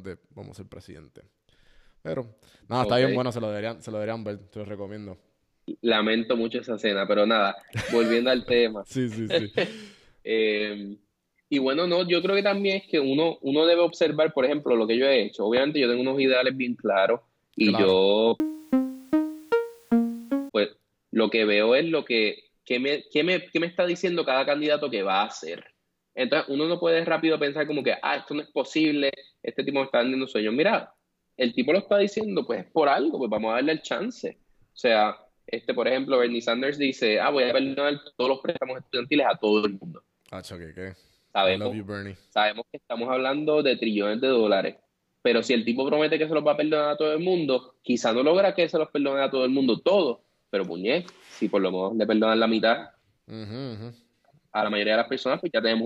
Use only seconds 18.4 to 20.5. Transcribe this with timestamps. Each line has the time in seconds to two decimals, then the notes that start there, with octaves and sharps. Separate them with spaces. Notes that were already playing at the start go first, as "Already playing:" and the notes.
Already playing: D#4
18.73 C4
19.13 D#4
19.52 A#4
19.92 A#3
20.31 C#4